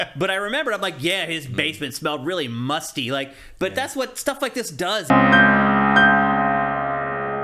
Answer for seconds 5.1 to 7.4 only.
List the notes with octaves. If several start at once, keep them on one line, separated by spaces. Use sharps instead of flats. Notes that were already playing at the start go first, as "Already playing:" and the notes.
Already playing: C#2 C#3 G#3 C4
G6
G6